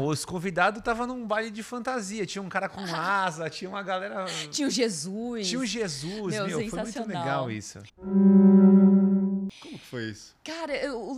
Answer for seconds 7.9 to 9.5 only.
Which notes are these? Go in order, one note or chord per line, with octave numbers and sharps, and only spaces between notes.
F#3 G3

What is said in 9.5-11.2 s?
Como que foi isso? Cara, eu- o